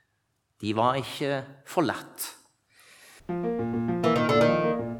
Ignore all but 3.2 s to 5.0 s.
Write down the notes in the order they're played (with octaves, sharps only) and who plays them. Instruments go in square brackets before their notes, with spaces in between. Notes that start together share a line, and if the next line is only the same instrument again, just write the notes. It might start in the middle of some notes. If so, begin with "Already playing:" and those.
[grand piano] F3
A#3
A#2
A#2
F3
[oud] E3 [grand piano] A#3
[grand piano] A#2 [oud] D#3
[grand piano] A#2 [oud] D3
[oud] D#3
[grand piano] F3
A#3
A#2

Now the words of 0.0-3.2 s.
De var ikke forlatt.